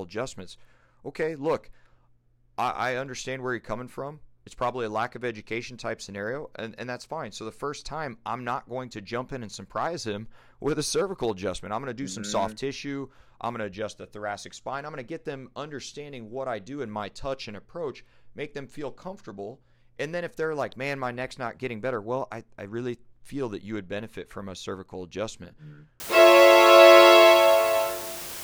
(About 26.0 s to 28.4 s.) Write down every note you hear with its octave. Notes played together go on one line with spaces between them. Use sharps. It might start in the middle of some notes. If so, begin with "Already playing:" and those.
F4 A4 C#5 E5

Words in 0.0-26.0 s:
adjustments. Okay, look, I, I understand where you're coming from. It's probably a lack of education type scenario, and, and that's fine. So the first time, I'm not going to jump in and surprise him with a cervical adjustment. I'm going to do some Mhm. soft tissue. I'm going to adjust the thoracic spine. I'm going to get them understanding what I do in my touch and approach, make them feel comfortable. And then if they're like, man, my neck's not getting better, well, I, I really feel that you would benefit from a cervical adjustment. Mhm.